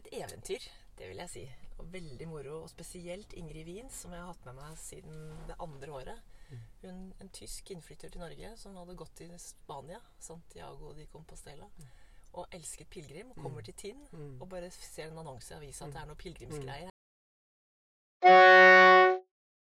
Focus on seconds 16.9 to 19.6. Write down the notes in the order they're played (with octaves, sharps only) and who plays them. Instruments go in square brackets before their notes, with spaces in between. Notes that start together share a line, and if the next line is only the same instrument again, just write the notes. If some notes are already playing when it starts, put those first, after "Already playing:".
[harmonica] F#4 C#5 F#5